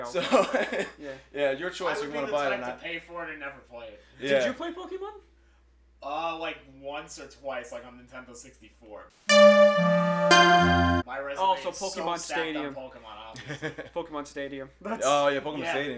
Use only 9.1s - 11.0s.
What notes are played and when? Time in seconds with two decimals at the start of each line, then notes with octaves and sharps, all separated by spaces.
9.29 G#3 D5
9.77 F3
10.31 F4 G6
10.61 F2